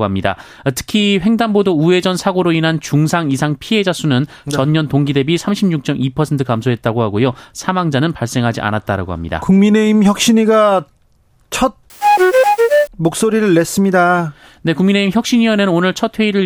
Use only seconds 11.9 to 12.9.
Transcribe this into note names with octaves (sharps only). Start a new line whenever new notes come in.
G#5
F#4
C5
G#5
A#4
D5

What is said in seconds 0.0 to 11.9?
합니다. 어, 특히 횡단보도 우회전 사고로 인한 중상 이상 피해자 수는 네. 전년 동기 대비 36.2% 감소했다고 하고요. 사망자는 발생하지 않았다라고 합니다. 국민의힘 혁신위가 첫